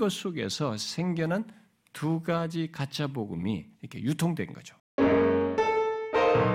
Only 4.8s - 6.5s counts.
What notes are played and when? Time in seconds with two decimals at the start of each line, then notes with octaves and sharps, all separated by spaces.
4.98 F#2 G#3 A#3 C#4
5.58 A4
6.13 D#4 A4 A#4 C5 D#5 F5
6.34 B1